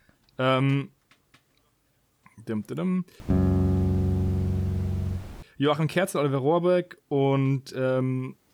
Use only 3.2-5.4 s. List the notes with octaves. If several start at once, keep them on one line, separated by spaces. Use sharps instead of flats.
C#2 F#2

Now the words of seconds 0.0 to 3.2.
Ähm, dim, dim, dim.